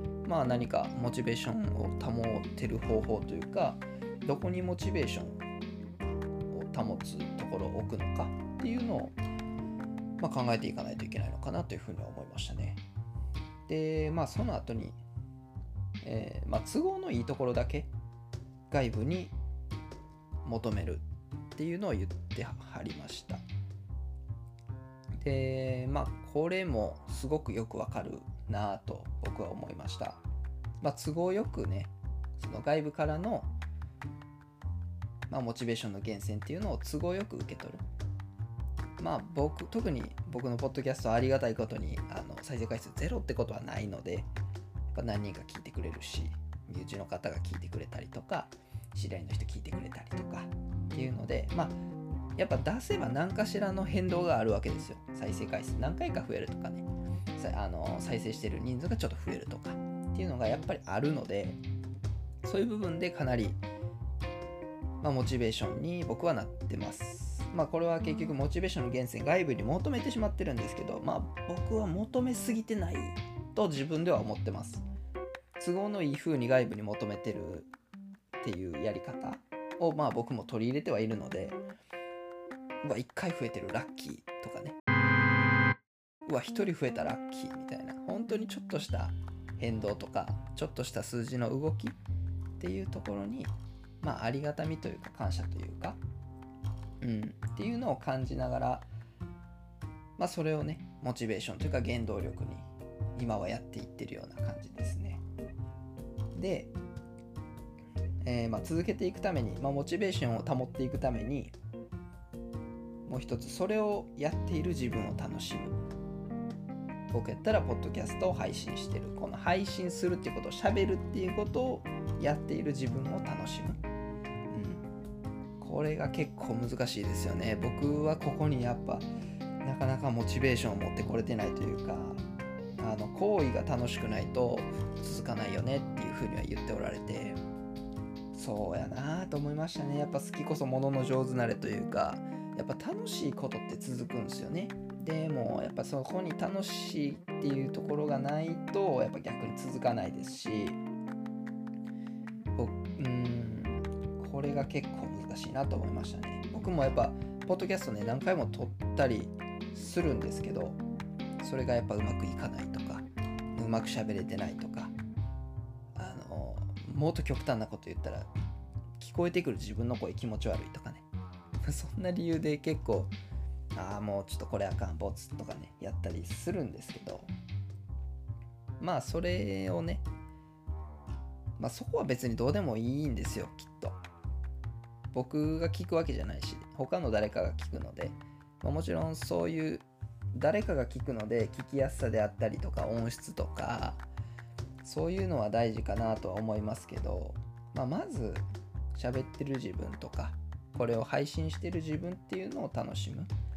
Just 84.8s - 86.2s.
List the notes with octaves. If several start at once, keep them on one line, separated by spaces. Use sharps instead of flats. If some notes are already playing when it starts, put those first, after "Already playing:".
G#2 C3 B3 G5 C6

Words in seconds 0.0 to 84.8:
まあ何かモチベーションを保てる方法というかどこにモチベーションを保つところを置くのかっていうのをまあ、考えていかないといけないのかなというふうに思いましたね。で、まあその後に、えー、まあ、都合のいいところだけ外部に求めるっていうのを言ってはりました。で、まあこれもすごくよくわかるなと僕は思いました。まあ、都合よくね、その外部からの、まあ、モチベーションの源泉っていうのを都合よく受け取る。まあ僕特に僕のポッドキャストはありがたいことにあの再生回数ゼロってことはないのでやっぱ何人か聞いてくれるし身内の方が聞いてくれたりとか知り合いの人聞いてくれたりとかっていうのでまあやっぱ出せば何かしらの変動があるわけですよ。再生回数何回か増えるとかね。あの再生してる人数がちょっと増えるとかっていうのがやっぱりあるのでそういう部分でかなり、まあ、モチベーションに僕はなってます。まあこれは結局モチベーションの源泉外部に求めてしまってるんですけどまあ僕は求めすぎてないと自分では思ってます。都合のいい風に外部に求めてるっていうやり方をまあ僕も取り入れてはいるので うわ1回増えてるラッキーとかね。